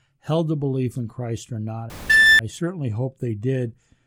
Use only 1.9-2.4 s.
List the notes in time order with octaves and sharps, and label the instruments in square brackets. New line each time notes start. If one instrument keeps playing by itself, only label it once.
[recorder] A6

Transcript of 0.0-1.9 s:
held a belief in Christ or not.